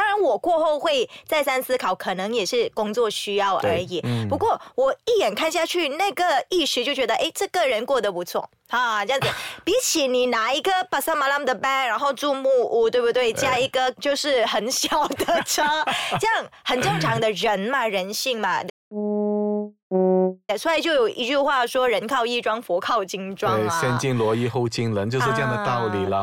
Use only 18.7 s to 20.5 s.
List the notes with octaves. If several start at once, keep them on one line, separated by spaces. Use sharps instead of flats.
G#3
F#3